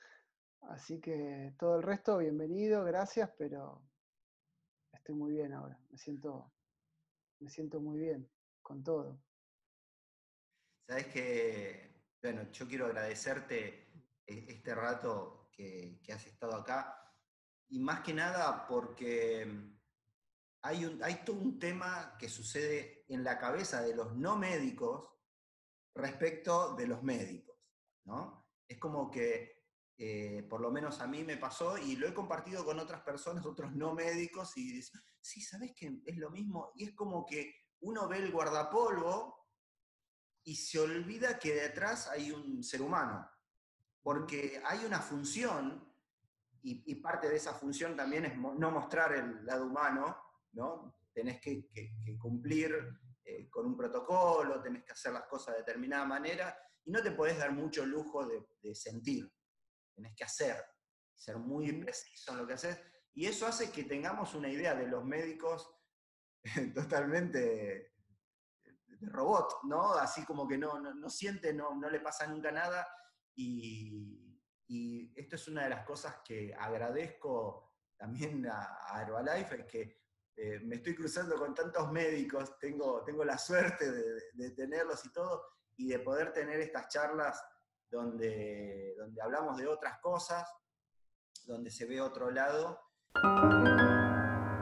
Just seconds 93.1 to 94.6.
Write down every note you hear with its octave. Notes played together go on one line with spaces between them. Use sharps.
F6
G3 D#6
D#6
G#2
F6
B3 G6
B3 G#6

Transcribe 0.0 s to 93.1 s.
Así que todo el resto, bienvenido, gracias, pero estoy muy bien ahora. Me siento, me siento muy bien con todo. Sabes que, bueno, yo quiero agradecerte eh, este rato que, has estado acá y más que nada porque hay, hay todo un tema que sucede en la cabeza de los no médicos respecto de los médicos, ¿no? Es como que eh, por lo menos a mí me pasó y lo he compartido con otras personas, otros no médicos, y dicen, sí, ¿sabes que es lo mismo? Y es como que uno ve el guardapolvo y se olvida que detrás hay un ser humano, porque hay una función, y, parte de esa función también es no mostrar el lado humano, ¿no? Tenés que, cumplir eh, con un protocolo, tenés que hacer las cosas de determinada manera, y no te podés dar mucho lujo de sentir tenés que hacer, ser muy preciso en lo que haces, y eso hace que tengamos una idea de los médicos totalmente de robot, ¿no? Así como que no, no, siente, no, no le pasa nunca nada, y, esto es una de las cosas que agradezco también a, Herbalife, es que eh, me estoy cruzando con tantos médicos, tengo, tengo la suerte de, de tenerlos y todo, y de poder tener estas charlas donde, donde hablamos de otras cosas, donde se ve otro lado